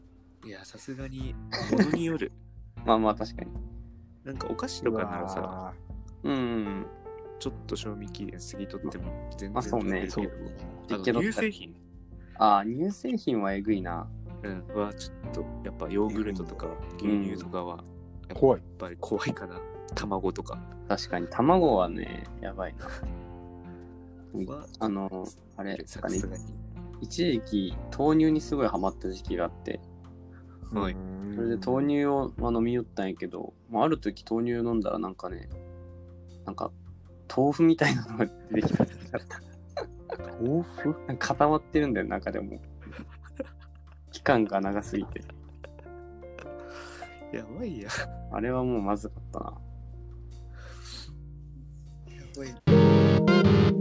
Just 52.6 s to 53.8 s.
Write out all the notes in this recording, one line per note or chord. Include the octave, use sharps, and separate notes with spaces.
G2 C#3 E3 G#3 A#4
G3 F4 C5
F2 G#2 D3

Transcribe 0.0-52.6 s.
いや、さすがに、ものによる。まあまあ確かに。なんかお菓子とかならさ、うんうんちょっと賞味期限過ぎとっても全然まあそうね食べるけど、そう乳製品ああ、乳製品はえぐいな。うん、はちょっと、やっぱヨーグルトとか牛乳とかは、やっ怖い。ぱり怖いかな。卵とか。確かに卵はね、やばいな。はあの、あれ、ねすがに。一時期豆乳にすごいハマった時期があって、はいうんそれで豆乳を、まあ、飲み寄ったんやけど、まあ、ある時豆乳飲んだらなんかね、なんか豆腐みたいなのが出てきた。豆腐？なんか固まってるんだよ、中でも。期間が長すぎて。やばいや。あれはもうまずかったな。やばいな。